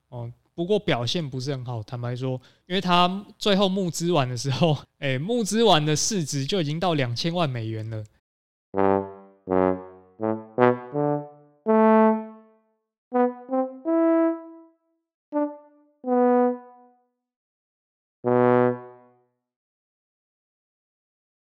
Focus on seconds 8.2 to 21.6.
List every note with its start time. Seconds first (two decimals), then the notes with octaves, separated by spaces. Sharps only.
8.75 G2
9.48 F#2
10.21 A2
10.58 B2
10.94 D3
11.68 A3
13.14 B3
13.51 C4
13.86 E4
15.33 D4
16.06 B3
18.25 B2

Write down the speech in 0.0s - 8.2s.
哦，不过表现不是很好，坦白说，因为他最后募资完的时候，诶，募资完的市值就已经到两千万美元了。